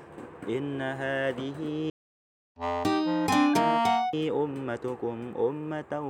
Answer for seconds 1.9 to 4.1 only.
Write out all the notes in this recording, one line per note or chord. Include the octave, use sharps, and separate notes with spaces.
F2
D#4 G4
F3
C4 D4 G#5
D#3 E3 A#3
F#5